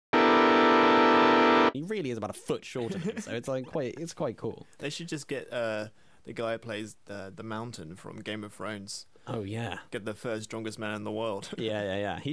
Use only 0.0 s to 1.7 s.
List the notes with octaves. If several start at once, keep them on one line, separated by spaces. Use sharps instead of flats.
B3 D4 E4 G4 A4 A#4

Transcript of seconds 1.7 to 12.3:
he really is about a foot shorter than him. So it's like quite, it's quite cool. They should just get uh, the guy who plays the, the Mountain from Game of Thrones. Oh yeah, Get the first strongest man in the world. yeah, yeah, yeah. He